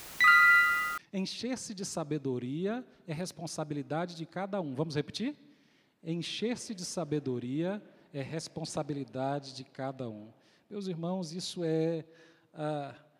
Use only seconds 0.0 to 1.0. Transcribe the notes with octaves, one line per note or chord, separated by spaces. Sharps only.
D#6 F6 B6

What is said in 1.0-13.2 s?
Encher-se de sabedoria é responsabilidade de cada um. Vamos repetir? Encher-se de sabedoria é responsabilidade de cada um. Meus irmãos, isso é, ah,